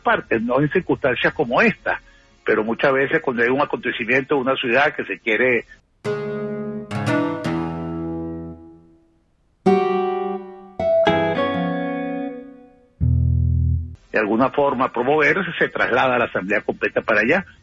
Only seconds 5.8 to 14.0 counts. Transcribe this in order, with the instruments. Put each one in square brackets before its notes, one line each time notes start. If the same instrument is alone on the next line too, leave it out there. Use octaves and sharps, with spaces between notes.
[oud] D2 G#3
G#2 C#3
E3 D4 D#4
E2 E3
[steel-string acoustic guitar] G3 F#4 G4
[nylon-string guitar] E5 F#5
[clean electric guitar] G2 E4 G#4 [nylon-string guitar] E3 C4
[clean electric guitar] B3 C#4 C#5
[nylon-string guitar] F3
[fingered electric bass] E2 B2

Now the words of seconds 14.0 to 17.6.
de alguna forma promover, se traslada a la Asamblea completa para allá.